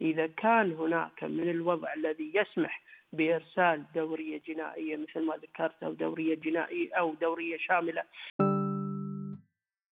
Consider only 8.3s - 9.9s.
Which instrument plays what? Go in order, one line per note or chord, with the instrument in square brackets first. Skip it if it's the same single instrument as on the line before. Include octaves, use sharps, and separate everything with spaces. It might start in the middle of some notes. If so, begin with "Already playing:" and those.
[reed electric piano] D3 G3 E6